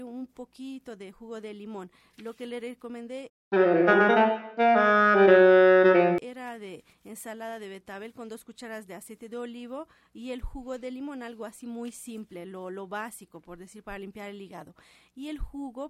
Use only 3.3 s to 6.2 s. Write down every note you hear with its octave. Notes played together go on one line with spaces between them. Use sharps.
G3
F#3
F3
E3
F3
G#3
G3
G#3
A#3
A3
A#3
G#3
G3
F#3
F#3
F3